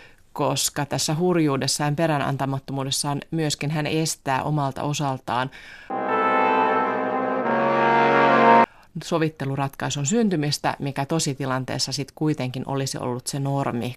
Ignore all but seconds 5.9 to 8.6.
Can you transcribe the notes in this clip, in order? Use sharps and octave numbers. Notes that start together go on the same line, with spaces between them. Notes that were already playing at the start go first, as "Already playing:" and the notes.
Already playing: C2 B2 G#3 C4
A4 B4
C#2 C#3 F#3 A#3
A#4 C5